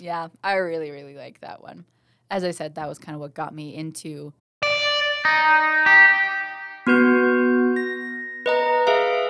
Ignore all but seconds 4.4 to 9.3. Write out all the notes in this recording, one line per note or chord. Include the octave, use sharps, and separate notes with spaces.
D5
D#4
G4
B3 F#4 B4 G6
A#6
B4 D#5 A#5
G#4 B4 E5 F5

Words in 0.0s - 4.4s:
Yeah, I really, really like that one. As I said, that was kind of what got me into.